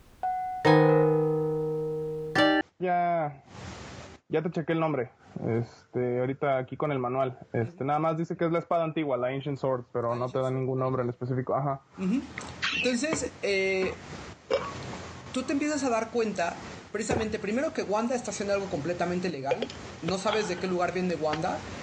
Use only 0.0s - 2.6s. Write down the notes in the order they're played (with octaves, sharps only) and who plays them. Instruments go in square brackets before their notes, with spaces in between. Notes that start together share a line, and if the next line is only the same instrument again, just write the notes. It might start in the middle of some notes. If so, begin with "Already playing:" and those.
[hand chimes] F#5
[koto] D#3 B3 G#5 [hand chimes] A#4 C5 A#6
[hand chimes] A#4
[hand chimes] D#4 A6 [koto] G4 D5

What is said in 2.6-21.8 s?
ya, ya te chequé el nombre. Este, ahorita aquí con el manual. Este, nada más dice que es la espada antigua, la Ancient Sword, pero no te da ningún nombre en específico. Ajá. Entonces, eh, tú te empiezas a dar cuenta, precisamente, primero que Wanda está haciendo algo completamente legal, no sabes de qué lugar viene Wanda,